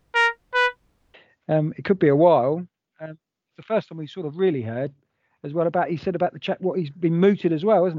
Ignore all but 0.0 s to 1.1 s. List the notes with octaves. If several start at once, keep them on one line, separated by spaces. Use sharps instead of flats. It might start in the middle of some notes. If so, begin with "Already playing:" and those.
A#4
B4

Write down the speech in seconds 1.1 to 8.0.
Um, it could be a while. Um, the first time we sort of really heard as well about he said about the chat what he's been mooted as well, isn't